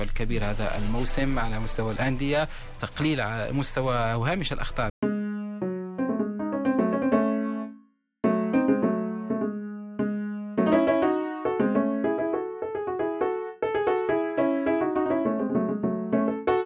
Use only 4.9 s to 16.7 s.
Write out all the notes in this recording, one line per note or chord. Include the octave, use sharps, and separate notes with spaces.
G#3
F#3
C4
A3
G#3
D#4
C#4
C4
F#3 A3
C#4
C4
A3 C#4
F#3 A3
C4 D#4
G#3 C4
F#3 A3
A3
G#3
G#3
F#3 A3
D#4
C#4 E4
C#4 E4
D#4 F#4
F#4 A4
G#3 C4
A3 C#4
E4 G#4
E4 G#4
F#4 A4
A4
G#4
F#4
E4 G#4
F#4 A4
A4
G#4
F#4 A4
E4 G#4
C#4 E4
E4 G#4
D#4 F#4
D#4 F#4
D#4
C#4 E4
A3 C#4
G#3 C4
G#3
F#3 A3
G#3
F#3 A3
A3 C#4
A4
F#4 A4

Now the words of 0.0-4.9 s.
الكبير هذا الموسم على مستوى الأندية. تقليل مستوى هامش الأخطاء